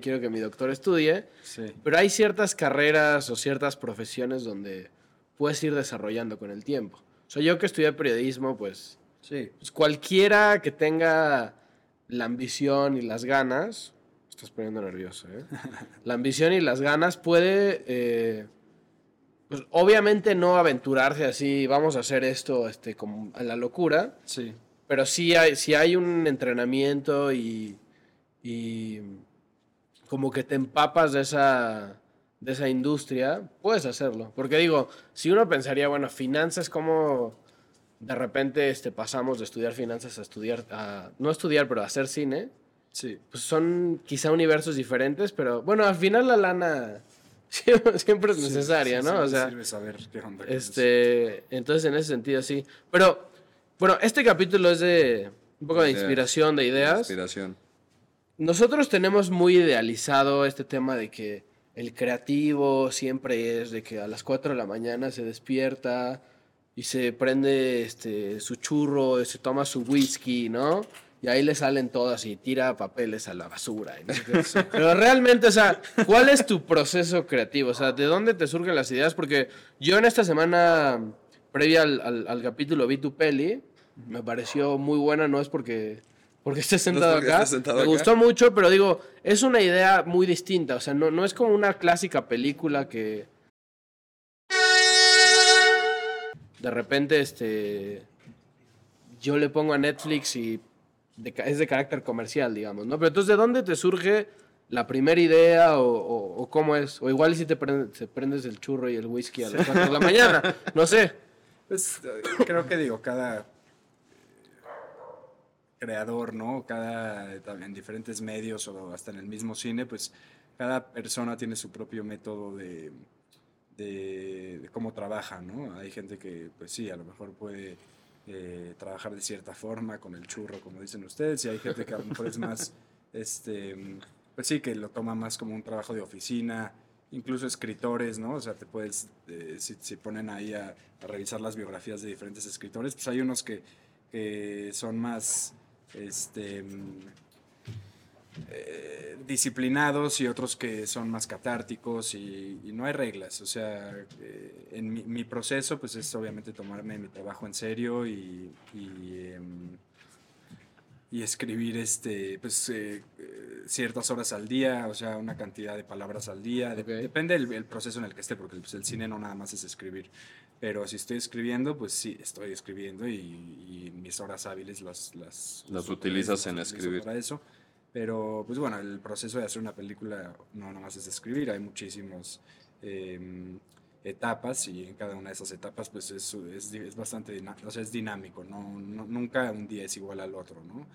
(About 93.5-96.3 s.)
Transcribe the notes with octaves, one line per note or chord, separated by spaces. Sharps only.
F#4 A4 F#5